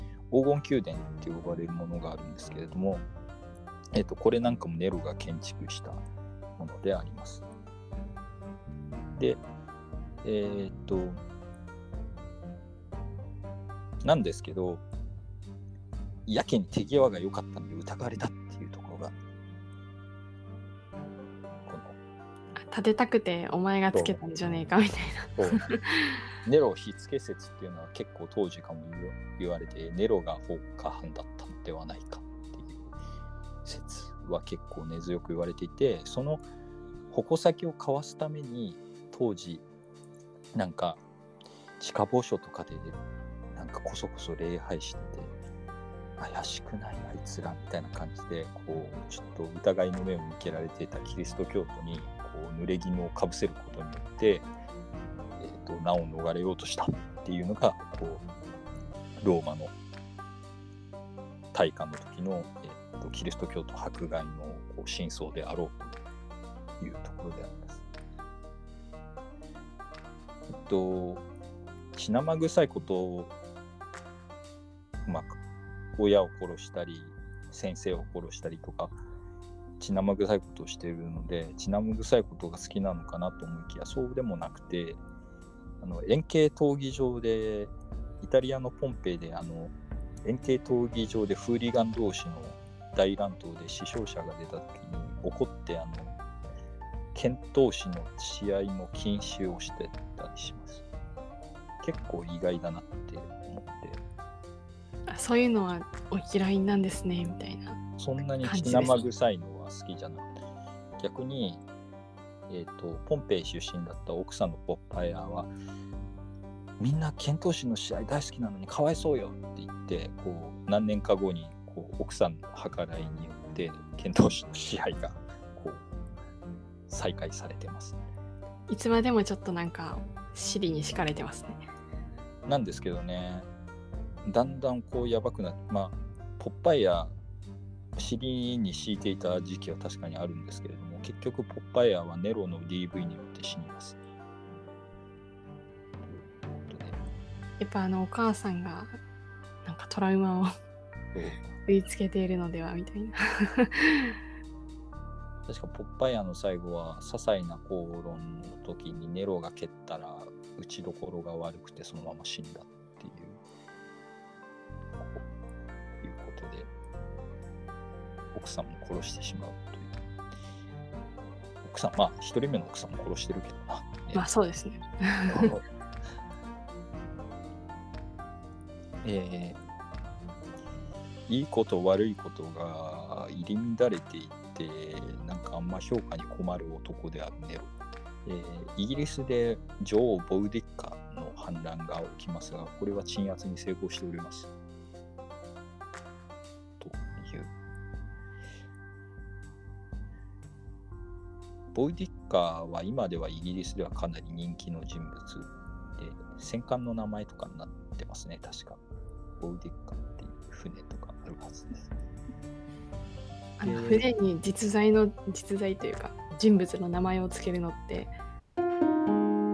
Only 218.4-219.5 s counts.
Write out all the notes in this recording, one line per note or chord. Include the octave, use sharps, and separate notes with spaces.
F4
D#4
G#3